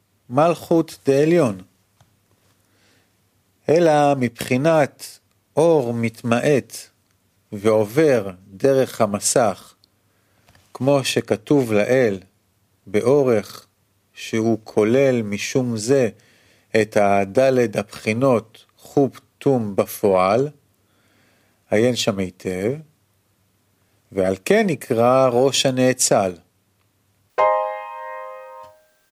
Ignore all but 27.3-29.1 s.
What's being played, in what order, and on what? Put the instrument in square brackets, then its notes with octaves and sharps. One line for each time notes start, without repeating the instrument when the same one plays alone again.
[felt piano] C5 D#5 G#5 A#5 C6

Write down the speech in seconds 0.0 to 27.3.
מלכות דעליון, אלא מבחינת אור מתמעט ועובר דרך המסך, כמו שכתוב לאל, באורך שהוא כולל משום זה את הדלת הבחינות חוב תום בפועל, עיין שם היטב, ועל כן נקרא ראש הנאצל,